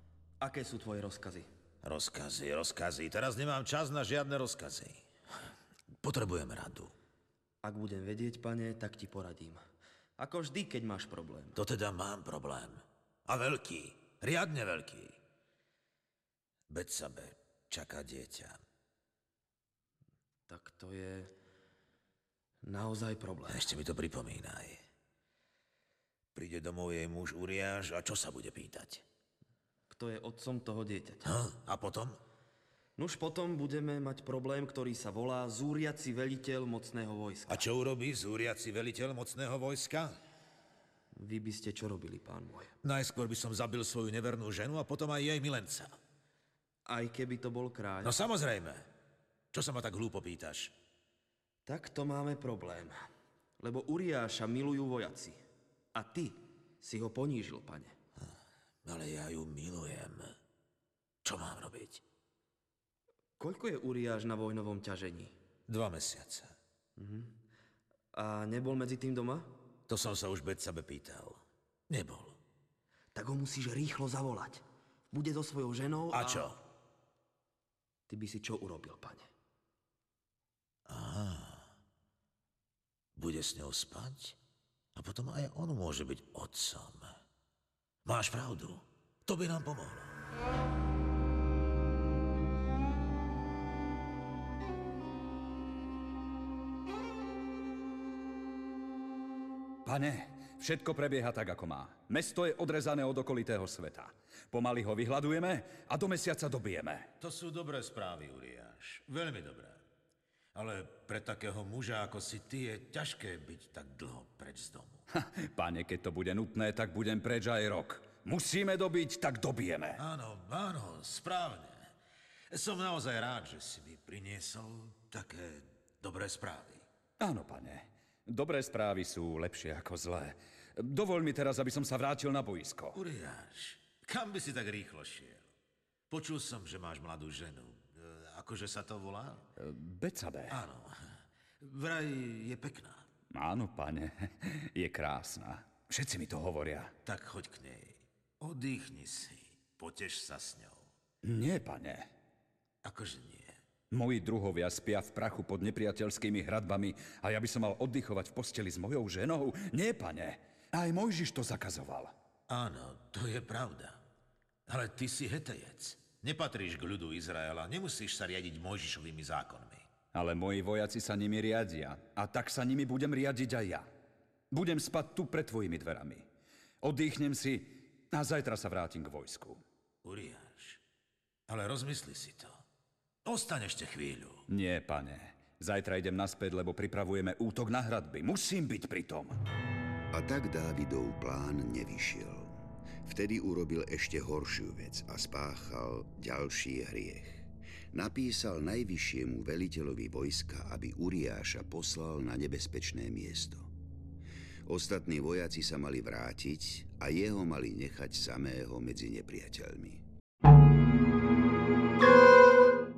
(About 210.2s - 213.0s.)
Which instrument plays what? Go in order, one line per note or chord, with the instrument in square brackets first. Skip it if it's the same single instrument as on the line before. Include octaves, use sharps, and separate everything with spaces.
[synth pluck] A#1 D3 G#5 [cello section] E2 A#2 G#4
[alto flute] B4 [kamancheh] C5 [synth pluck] C#6 G#6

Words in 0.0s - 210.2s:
Aké sú tvoje rozkazy? Rozkazy, rozkazy. Teraz nemám čas na žiadne rozkazy. Potrebujem radu. Ak budem vedieť, pane, tak ti poradím. Ako vždy, keď máš problém. To teda mám problém. A veľký. Riadne veľký. Betsabe čaká dieťa tak to je naozaj problém. Ešte mi to pripomínaj. Príde domov jej muž Uriáš a čo sa bude pýtať? Kto je otcom toho dieťaťa? Ha? A potom? Nuž potom budeme mať problém, ktorý sa volá zúriaci veliteľ mocného vojska. A čo urobí zúriaci veliteľ mocného vojska? Vy by ste čo robili, pán môj? Najskôr by som zabil svoju nevernú ženu a potom aj jej milenca. Aj keby to bol kráľ? No samozrejme. Čo sa ma tak hlúpo pýtaš? Tak to máme problém. Lebo Uriáša milujú vojaci. A ty si ho ponížil, pane. Ale ja ju milujem. Čo mám robiť? Koľko je Uriáš na vojnovom ťažení? Dva mesiace. A nebol medzi tým doma? To som sa už Betsabe pýtal. Nebol. Tak ho musíš rýchlo zavolať. Bude so svojou ženou a... A čo? Ty by si čo urobil, pane? Bude s ňou spať? A potom aj on môže byť otcom. Máš pravdu. To by nám pomohlo. Pane, všetko prebieha tak, ako má. Mesto je odrezané od okolitého sveta. Pomaly ho vyhľadujeme a do mesiaca dobijeme. To sú dobré správy, Uriáš. Veľmi dobré. Ale pre takého muža ako si ty je ťažké byť tak dlho preč z domu. Ha, pane, keď to bude nutné, tak budem preč aj rok. Musíme dobiť, tak dobijeme. Áno, áno, správne. Som naozaj rád, že si mi priniesol také dobré správy. Áno, pane. Dobré správy sú lepšie ako zlé. Dovoľ mi teraz, aby som sa vrátil na boisko. Uriáš, kam by si tak rýchlo šiel? Počul som, že máš mladú ženu. E, Akože sa to volá? Becabe. Áno. Vraj je pekná. Áno, pane. Je krásna. Všetci mi to hovoria. Tak choď k nej. Oddychni si. Poteš sa s ňou. Nie, pane. Akože nie. Moji druhovia spia v prachu pod nepriateľskými hradbami a ja by som mal oddychovať v posteli s mojou ženou? Nie, pane. Aj Mojžiš to zakazoval. Áno, to je pravda. Ale ty si hetejec. Nepatríš k ľudu Izraela, nemusíš sa riadiť Mojžišovými zákonmi. Ale moji vojaci sa nimi riadia a tak sa nimi budem riadiť aj ja. Budem spať tu pred tvojimi dverami. Oddychnem si a zajtra sa vrátim k vojsku. Uriáš, ale rozmysli si to. Ostaň ešte chvíľu. Nie, pane. Zajtra idem naspäť, lebo pripravujeme útok na hradby. Musím byť pri tom. A tak Dávidov plán nevyšiel. Vtedy urobil ešte horšiu vec a spáchal ďalší hriech. Napísal najvyššiemu veliteľovi vojska, aby Uriáša poslal na nebezpečné miesto. Ostatní vojaci sa mali vrátiť a jeho mali nechať samého medzi nepriateľmi.